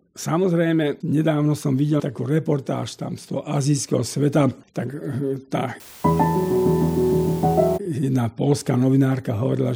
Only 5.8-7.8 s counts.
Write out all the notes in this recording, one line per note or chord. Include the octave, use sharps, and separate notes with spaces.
E2 B5
E2 A5
F#3
B2
E2
E2
B2
E2
E2
E2 F#5
F#3 E5